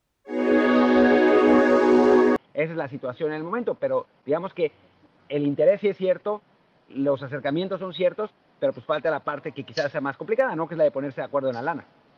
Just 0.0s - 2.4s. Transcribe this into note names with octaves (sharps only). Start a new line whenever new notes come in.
B3 D#4 F#4 G#4 C#5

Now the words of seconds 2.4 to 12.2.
esa es la situación en el momento, pero digamos que el interés sí es cierto, los acercamientos son ciertos, pero pues falta la parte que quizás sea más complicada, ¿no? Que es la de ponerse de acuerdo en la lana.